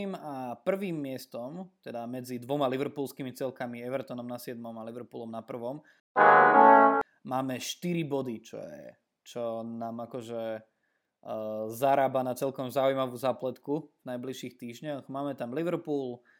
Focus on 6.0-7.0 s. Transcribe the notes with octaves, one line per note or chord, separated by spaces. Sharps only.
D#2 D#3 F#3 G#3 B3
A3 C#4